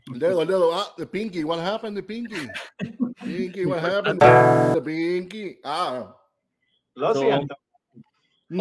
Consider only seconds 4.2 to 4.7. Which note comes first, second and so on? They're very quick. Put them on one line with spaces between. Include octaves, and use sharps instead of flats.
D3 B2 E3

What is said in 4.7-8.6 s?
The pinky. Ah. Lo So- siento. mm.